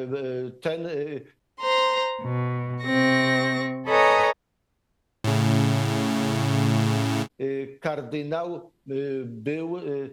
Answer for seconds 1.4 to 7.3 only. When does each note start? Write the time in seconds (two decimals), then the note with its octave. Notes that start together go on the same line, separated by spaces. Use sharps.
1.61 C5 A#5 C6
2.21 B2
2.83 C3 C4 C#6 A#6
3.86 A4 B4 C#5 D#5 G#5 A#5
5.24 A2 C#3